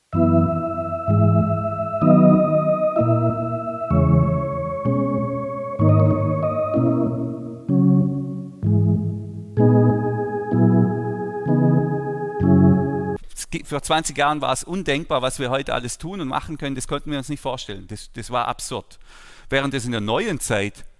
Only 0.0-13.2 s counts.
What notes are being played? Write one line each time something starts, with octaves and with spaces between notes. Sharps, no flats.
F#2 E3 B3 E4 E5
G#2 E3 G#3
D#3 F#3 B3 D#4 D#5
A#2 A#3 E4 E5
E2 C#3 E3 G#3 C#5
B2 G#3 C#4
G#2 D#3 A#3 D#4 C#5
D#5
C#5
C#5
D#5
B2 A#3 C#4 E4
C#3 F#3 C#4
G#2 E3 G#3
A#2 G#3 B3 D#4 G#4
A#2 F#3 B3 E4
C#3 E3 B3 D#4
F#2 C#3 F#3 C#4 E4